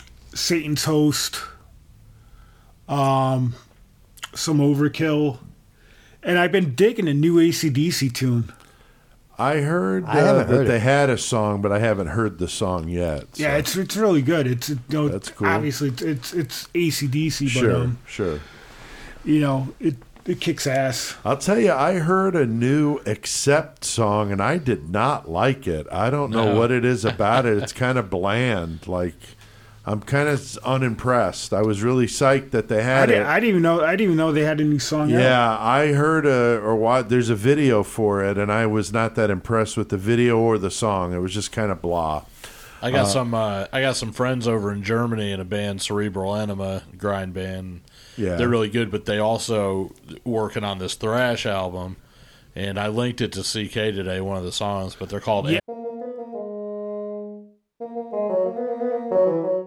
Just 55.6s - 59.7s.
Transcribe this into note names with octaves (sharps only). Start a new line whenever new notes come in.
A#3
A#3
B3
A#3
G#3
A#3
A#3
G#3
F#3
A#3
B3
A#3
B3
A#3
F#3
E3
F#3